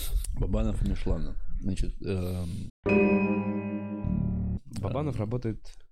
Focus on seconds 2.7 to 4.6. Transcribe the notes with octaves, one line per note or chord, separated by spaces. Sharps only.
G#2 G3 D#7
D1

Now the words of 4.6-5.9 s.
Бабанов э, работает